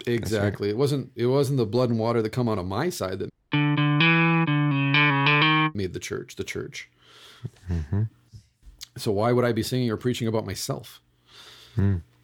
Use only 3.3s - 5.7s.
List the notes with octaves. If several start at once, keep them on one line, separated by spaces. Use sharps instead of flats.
D3
D3
E3
D3
C#3
D3
C#3
D3
D#3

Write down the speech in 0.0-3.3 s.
That's right. Exactly. It wasn't it wasn't the blood and water that come out of my side that